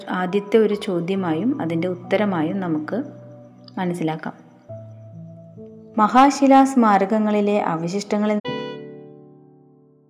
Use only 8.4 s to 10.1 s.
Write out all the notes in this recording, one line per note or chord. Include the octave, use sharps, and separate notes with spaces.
D3 F#3 A3 C4 B4